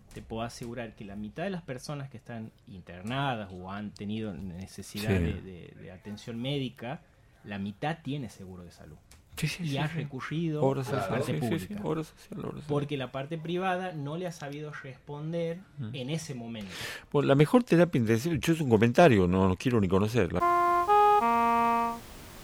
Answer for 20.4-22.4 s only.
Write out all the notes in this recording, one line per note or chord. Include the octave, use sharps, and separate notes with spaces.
F4
G#4
A#3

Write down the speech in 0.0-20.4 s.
Te puedo asegurar que la mitad de las personas que están internadas o han tenido necesidad de, de atención médica, la mitad tiene seguro de salud y ha recurrido a la parte pública. porque la parte privada no le ha sabido responder mm. en ese momento. Pues la mejor terapia intensiva, yo es un comentario, no, no quiero ni conocer, la